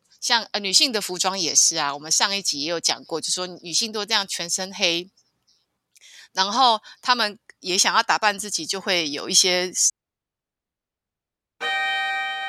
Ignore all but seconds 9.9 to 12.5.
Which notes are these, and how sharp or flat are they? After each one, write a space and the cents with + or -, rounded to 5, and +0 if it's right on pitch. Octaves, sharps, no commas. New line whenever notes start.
D#5 +0 G5 -15